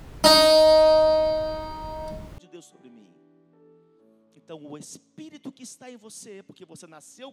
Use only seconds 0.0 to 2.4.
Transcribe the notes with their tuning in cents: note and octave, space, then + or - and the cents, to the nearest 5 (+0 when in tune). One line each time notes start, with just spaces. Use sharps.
D#4 +5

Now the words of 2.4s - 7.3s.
de Deus sobre mim. Então, o Espírito que está em você, porque você nasceu